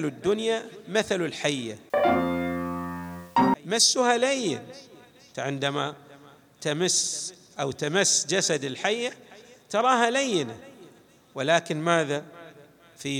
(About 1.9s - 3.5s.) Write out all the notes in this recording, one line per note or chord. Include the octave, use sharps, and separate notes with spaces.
D5
F2 F3 F5
C3 G3 A#5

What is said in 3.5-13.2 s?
مسها لين. عندما تمس أو تمس جسد الحية تراها لينة. ولكن ماذا؟ في